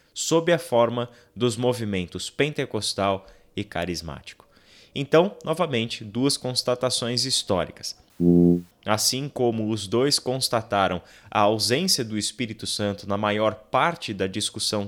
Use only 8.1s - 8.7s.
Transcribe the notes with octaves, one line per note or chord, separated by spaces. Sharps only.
F2